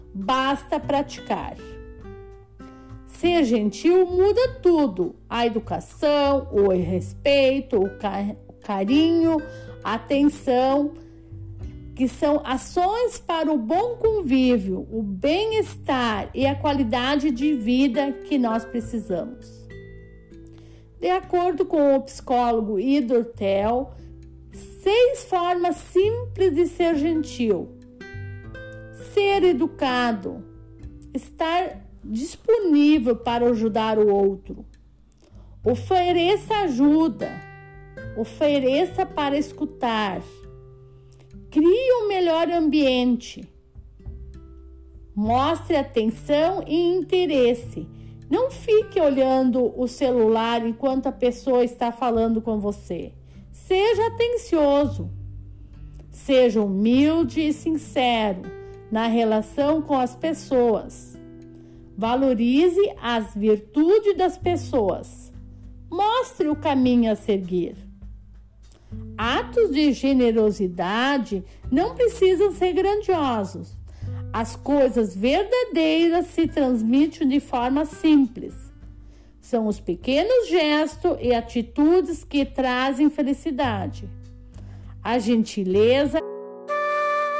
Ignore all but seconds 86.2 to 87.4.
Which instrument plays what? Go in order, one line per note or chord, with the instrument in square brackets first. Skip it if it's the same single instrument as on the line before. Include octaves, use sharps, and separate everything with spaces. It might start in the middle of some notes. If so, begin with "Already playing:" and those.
Already playing: [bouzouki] B2 F#3 G#4
[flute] D5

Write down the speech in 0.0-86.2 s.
Basta praticar. Ser gentil muda tudo: a educação, o respeito, o, carinho, a atenção que são ações para o bom convívio, o bem-estar e a qualidade de vida que nós precisamos. De acordo com o psicólogo Idor Tel, seis formas simples de ser gentil: ser educado, estar disponível para ajudar o outro, ofereça ajuda, ofereça para escutar Melhor ambiente. Mostre atenção e interesse. Não fique olhando o celular enquanto a pessoa está falando com você. Seja atencioso. Seja humilde e sincero na relação com as pessoas. Valorize as virtudes das pessoas. Mostre o caminho a seguir. Atos de generosidade não precisam ser grandiosos. As coisas verdadeiras se transmitem de forma simples. São os pequenos gestos e atitudes que trazem felicidade. A gentileza